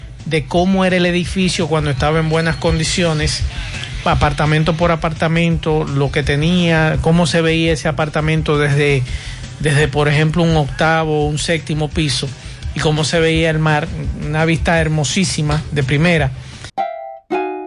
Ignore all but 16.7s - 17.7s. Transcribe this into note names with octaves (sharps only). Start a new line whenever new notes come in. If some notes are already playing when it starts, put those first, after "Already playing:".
E5 F5 G5
D#4 F#4 F5 G#5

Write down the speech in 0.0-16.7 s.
de cómo era el edificio cuando estaba en buenas condiciones, apartamento por apartamento, lo que tenía, cómo se veía ese apartamento desde, desde por ejemplo, un octavo, un séptimo piso, y cómo se veía el mar, una vista hermosísima de primera.